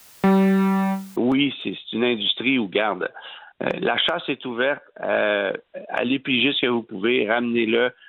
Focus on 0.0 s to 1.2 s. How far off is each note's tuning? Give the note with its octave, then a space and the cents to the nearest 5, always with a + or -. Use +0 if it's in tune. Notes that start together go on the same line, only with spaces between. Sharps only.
G3 -30